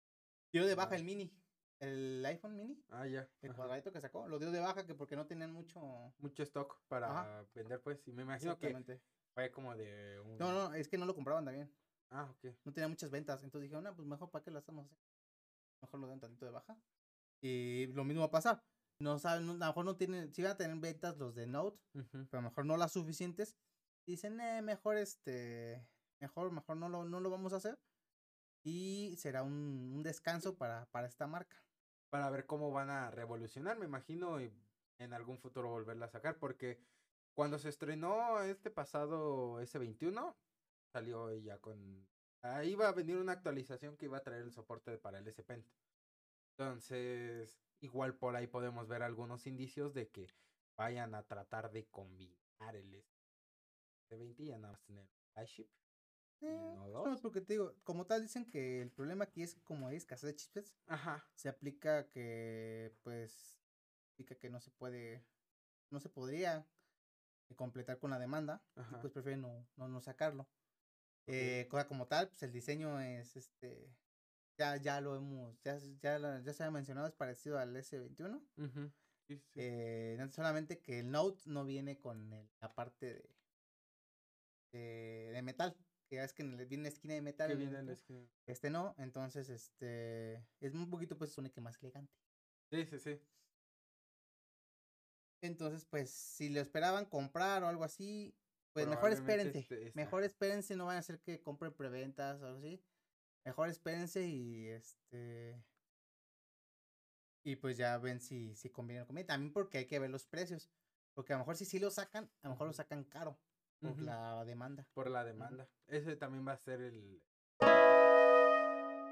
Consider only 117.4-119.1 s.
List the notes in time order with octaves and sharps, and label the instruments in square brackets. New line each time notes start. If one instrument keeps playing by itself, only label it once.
[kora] C#4 E4 [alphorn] B4 [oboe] D#5